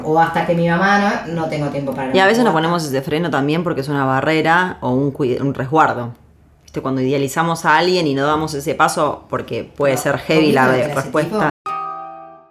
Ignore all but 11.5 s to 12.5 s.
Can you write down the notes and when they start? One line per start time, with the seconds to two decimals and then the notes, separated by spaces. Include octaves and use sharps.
11.66 E2 G4 D#6